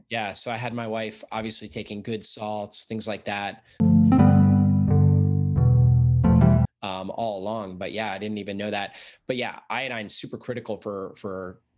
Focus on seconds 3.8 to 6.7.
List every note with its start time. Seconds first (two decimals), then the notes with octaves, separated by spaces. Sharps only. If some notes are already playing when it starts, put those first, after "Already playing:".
Already playing: G2 D3 F3 A3
4.12 C4
4.18 G2 D3 G3 B3
4.88 G2 D3
5.56 E2 B2
6.24 E2 B2 F3 A3
6.41 E3 G3